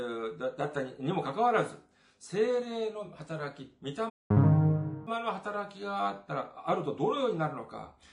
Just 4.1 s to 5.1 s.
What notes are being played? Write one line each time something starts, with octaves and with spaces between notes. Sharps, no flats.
G#2
C#3
D#3